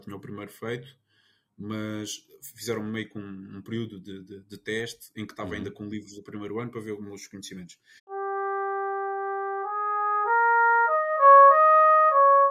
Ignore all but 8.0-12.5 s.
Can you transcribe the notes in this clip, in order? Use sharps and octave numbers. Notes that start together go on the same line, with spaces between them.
G4
G#4
A#4
D#5
C#5
D#5
C#5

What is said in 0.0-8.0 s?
tinha o primeiro feito, mas fizeram meio com um, um período de, de, de, teste em que estava uhum. ainda com livros do primeiro ano para ver alguns conhecimentos.